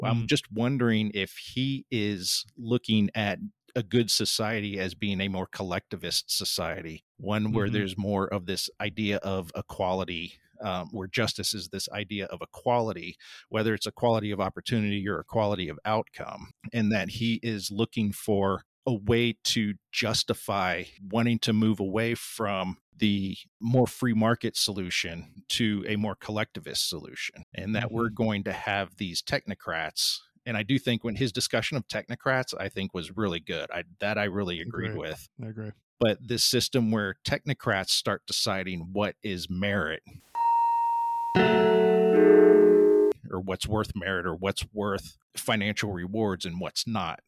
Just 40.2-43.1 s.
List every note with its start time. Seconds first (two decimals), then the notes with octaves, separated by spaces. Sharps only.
40.35 A#5
41.36 F#3 A3
42.13 D#4 F#4 G#4